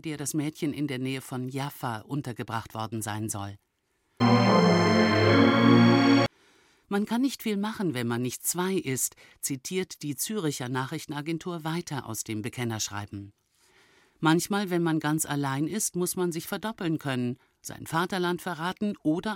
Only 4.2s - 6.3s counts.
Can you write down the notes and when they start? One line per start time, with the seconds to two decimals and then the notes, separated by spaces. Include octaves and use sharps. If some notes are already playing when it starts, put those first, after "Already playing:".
Already playing: A#2 G3 B3 C6
4.45 G#2 F3 A3
5.26 A#2 F3 A#3 C#4 C#6